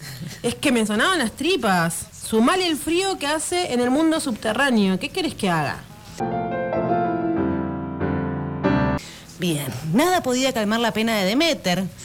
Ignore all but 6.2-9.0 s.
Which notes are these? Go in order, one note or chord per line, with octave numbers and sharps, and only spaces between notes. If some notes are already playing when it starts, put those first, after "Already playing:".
Already playing: C2 A#2 F3 A3 G5
F5
C5
C2 A#2 F3 A3 E5
F4
E4
E4
F2 D3 G3
F2 D3 G3
D2 C3 G3 D4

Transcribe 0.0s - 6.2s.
es que me sonaban las tripas. Sumale el frío que hace en el mundo subterráneo. ¿Qué querés que haga?